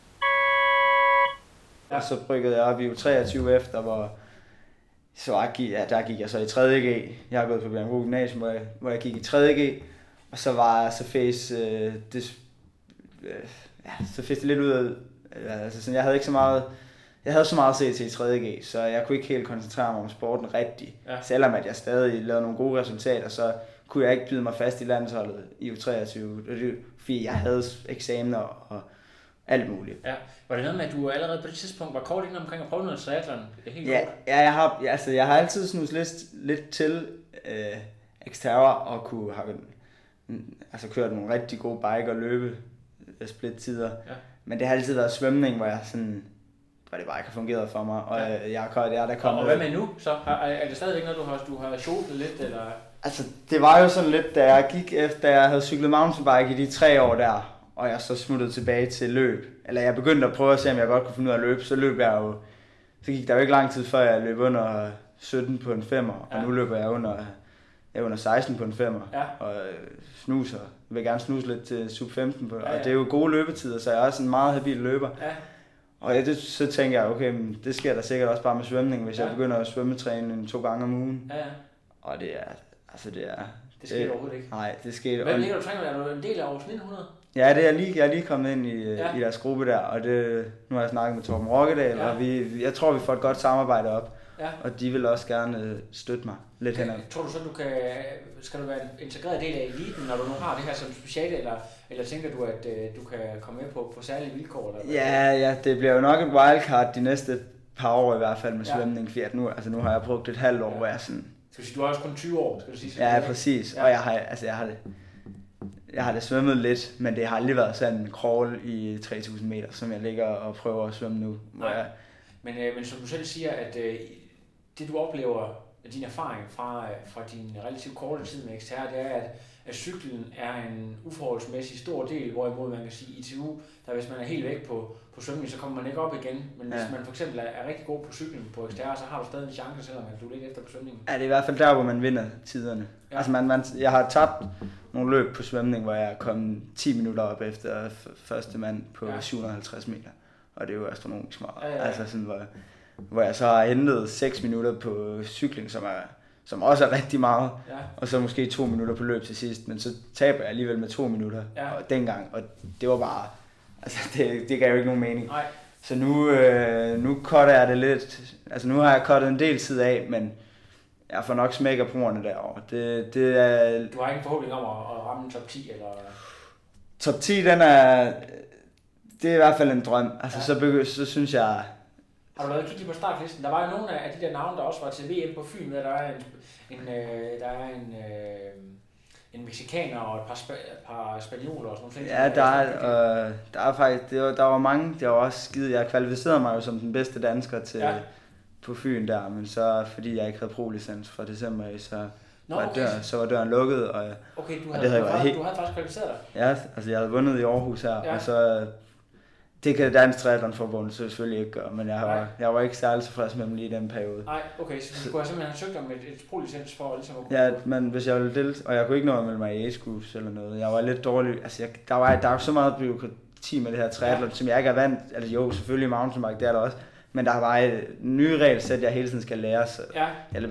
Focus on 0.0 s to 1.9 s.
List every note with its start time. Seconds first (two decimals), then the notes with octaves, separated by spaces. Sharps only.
0.22 C#5 B5 C#6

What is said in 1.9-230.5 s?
ja. og så bryggede jeg op i U23 efter, hvor så jeg gik, ja, der gik jeg så i 3.G. Jeg har gået på Bjergbro Gymnasium, hvor jeg, hvor jeg gik i 3.G. Og så var så fæs, øh, det, øh, ja, så fæs det lidt ud af, øh, altså sådan, jeg havde ikke så meget, jeg havde så meget at se til i 3.G, så jeg kunne ikke helt koncentrere mig om sporten rigtigt. Ja. Selvom at jeg stadig lavede nogle gode resultater, så kunne jeg ikke byde mig fast i landsholdet i U23, og det, fordi jeg havde eksamener og alt muligt. Ja. Var det noget med, at du allerede på det tidspunkt var kort inde omkring at prøve noget triathlon? Er helt Ja, kort. ja, jeg har, ja, altså, jeg har altid snus lidt, lidt til øh, Xterra og kunne have altså, kørt nogle rigtig gode bike og løbe øh, split tider. Men det har altid været svømning, hvor jeg sådan, hvor det bare ikke har fungeret for mig. Og Ja. ja. jeg, jeg, jeg er der Og, kommet... og hvad med nu? Så er, er det stadigvæk noget, du har, du har shootet lidt, eller? Altså, det var jo sådan lidt, da jeg gik efter, jeg havde cyklet mountainbike i de tre år der, og jeg så smuttede tilbage til løb. Eller jeg begyndte at prøve at se, om jeg godt kunne finde ud af at løbe, så løb jeg jo... Så gik der jo ikke lang tid før, jeg løb under 17 på en femmer, Ja. og nu løber jeg under, jeg er under 16 på en femmer, Ja. og øh, snuser. Jeg vil gerne snuse lidt til sub 15, på, Ja, ja. og det er jo gode løbetider, så jeg er også en meget habil løber. Ja, Og ja, det, så tænker jeg, okay, men det sker der sikkert også bare med svømning, hvis Ja. jeg begynder at svømmetræne en to gange om ugen. ja, ja. Og det er, altså det er... Det sker overhovedet ikke. Nej, det. Hvem og- ligger du træner med? Er du en del af Aarhus 1900? Ja, det er lige, jeg er lige kommet ind i, Ja. ja. i deres gruppe der, og det, nu har jeg snakket med Torben Rokkedal, Ja. og vi, jeg tror, vi får et godt samarbejde op, Ja. og de vil også gerne øh, støtte mig lidt henad. Tror du så, du kan, skal du være en integreret del af eliten, når du nu har det her som speciale, eller, eller tænker du, at øh, du kan komme med på, på særlige vilkår? Eller hvad? Ja, ja, det bliver jo nok et wildcard de næste par år i hvert fald med Ja. svømning, fordi at nu, altså nu har jeg brugt et halvt år, Ja. hvor jeg sådan, Skal du sige, du har også kun 20 år, skal du sige? ja, præcis, Ja. og jeg har, altså jeg har det, jeg har det svømmet lidt, men det har aldrig været sådan en crawl i 3000 meter, som jeg ligger og prøver at svømme nu, hvor Nej. jeg, Men, øh, men som du selv siger, at øh, det du oplever, din erfaring fra, øh, fra din relativt korte tid med XTR, det er, at, at cyklen er en uforholdsmæssig stor del, hvorimod man kan sige, ITU, der hvis man er helt væk på, på svømning, så kommer man ikke op igen. Men hvis Ja. man for eksempel er, er rigtig god på cyklen på XTR, så har du stadig en chance, selvom at du er lidt efter på svømningen. Ja, det er i hvert fald der, hvor man vinder tiderne. Ja. Altså man, man, jeg har tabt nogle løb på svømning, hvor jeg kom 10 minutter op efter første mand på ja. 750 meter. Og det er jo astronomisk meget. Ja, ja, ja. Altså sådan, hvor, hvor jeg så har hentet 6 minutter på cykling, som, er, som også er rigtig meget. Ja. Og så måske 2 minutter på løb til sidst. Men så taber jeg alligevel med 2 minutter Ja. og dengang. Og det var bare... Altså det, det gav jo ikke nogen mening. Nej, Så nu, øh, nu cutter jeg det lidt. Altså nu har jeg cuttet en del tid af, men jeg får nok smæk af porerne derovre. Det, det er, du har ikke en forhåbning om at, at ramme en top 10, eller... top 10, den er, det er i hvert fald en drøm. Altså Ja. så, begy- så synes jeg, Har du været kigget på startlisten? Der var jo nogle af de der navne, der også var til VM på Fyn, der er en, en, øh, der er en, øh, en mexikaner og et par, spa, et par spanioler og sådan nogle ting. ja, der er, øh, der er faktisk, det var, der var mange, der var også skide, jeg kvalificerede mig jo som den bedste dansker til, Ja. på Fyn der, men så fordi jeg ikke havde pro-licens fra december, så, Nå, var okay. døren, så var døren lukket, og Okay, du Og havde, det havde du, havde, helt- du havde faktisk kvalificeret dig. Ja, altså jeg havde vundet i Aarhus her, ja. og så det kan Dansk Triathlon så selvfølgelig ikke gøre, men jeg Nej. var, jeg var ikke særlig tilfreds med dem lige i den periode. Nej, okay, så du kunne have simpelthen søgt om et, et pro-licens for ligesom at kunne... Ja, men hvis jeg ville dele, og jeg kunne ikke nå at melde mig i age groups eller noget, jeg var lidt dårlig, altså jeg, der, var, der er jo så meget byråkrati med det her triathlon, ja. som jeg ikke er vant, altså jo, selvfølgelig mountainbike, det er der også, men der er bare et nye regelsæt, jeg hele tiden skal lære, så Ja, jeg